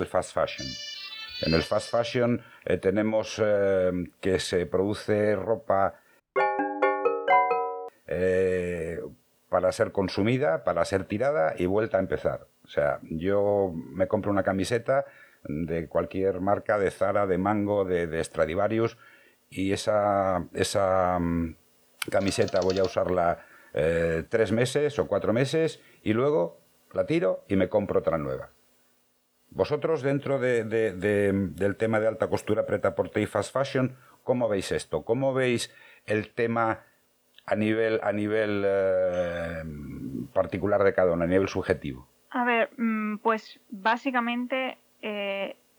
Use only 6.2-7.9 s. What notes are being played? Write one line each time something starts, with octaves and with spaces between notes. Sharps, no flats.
G4 C5 D#5 G#5
D4
G4 C5 D#5 G#5
A#4
C#5 F#5 B5
A#4